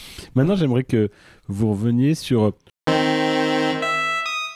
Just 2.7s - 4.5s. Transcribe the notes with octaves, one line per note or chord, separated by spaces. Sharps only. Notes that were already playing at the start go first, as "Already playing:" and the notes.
D#3 C4
E5
D#6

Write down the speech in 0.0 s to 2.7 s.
Maintenant, j'aimerais que vous reveniez sur